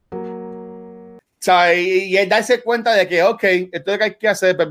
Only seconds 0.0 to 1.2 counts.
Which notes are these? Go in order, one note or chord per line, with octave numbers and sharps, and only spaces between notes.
F#3 A#3